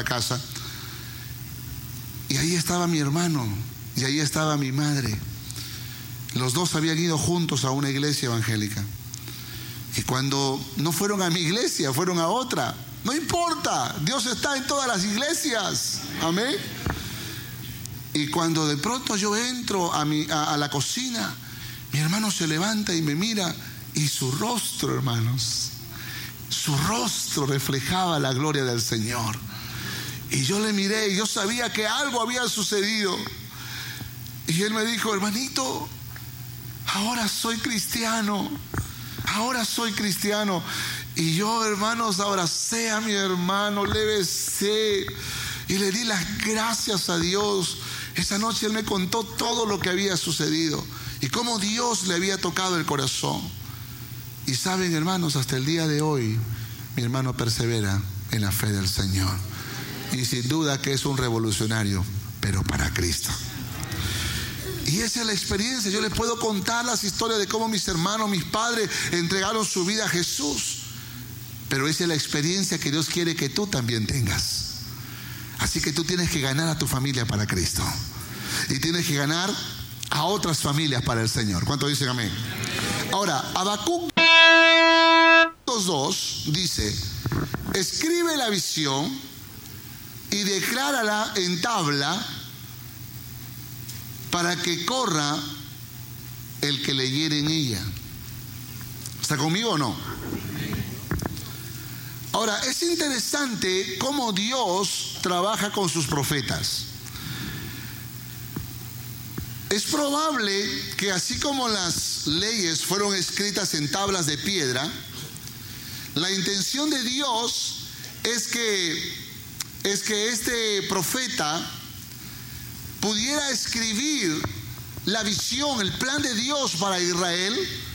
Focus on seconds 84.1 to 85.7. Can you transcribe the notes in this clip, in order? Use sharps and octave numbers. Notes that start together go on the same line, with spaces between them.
E4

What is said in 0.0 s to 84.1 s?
casa. Y ahí estaba mi hermano y ahí estaba mi madre. Los dos habían ido juntos a una iglesia evangélica. Y cuando no fueron a mi iglesia, fueron a otra. No importa, Dios está en todas las iglesias. Amén. Y cuando de pronto yo entro a, mi, a, la cocina, mi hermano se levanta y me mira y su rostro, hermanos, su rostro reflejaba la gloria del Señor. Y yo le miré y yo sabía que algo había sucedido. Y él me dijo, hermanito, ahora soy cristiano, ahora soy cristiano. Y yo, hermanos, abracé a mi hermano, le besé y le di las gracias a Dios. Esa noche él me contó todo lo que había sucedido y cómo Dios le había tocado el corazón. Y saben, hermanos, hasta el día de hoy, mi hermano persevera en la fe del Señor. Y sin duda que es un revolucionario, pero para Cristo. Y esa es la experiencia. Yo les puedo contar las historias de cómo mis hermanos, mis padres entregaron su vida a Jesús. Pero esa es la experiencia que Dios quiere que tú también tengas. Así que tú tienes que ganar a tu familia para Cristo. Y tienes que ganar a otras familias para el Señor. ¿Cuánto dicen amén? Ahora, Habacuc